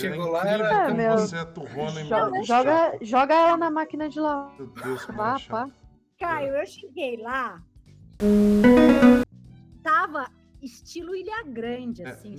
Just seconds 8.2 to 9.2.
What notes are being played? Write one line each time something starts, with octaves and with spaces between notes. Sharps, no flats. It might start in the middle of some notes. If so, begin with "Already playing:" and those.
Already playing: G#3
B3
D#4
C#4
B3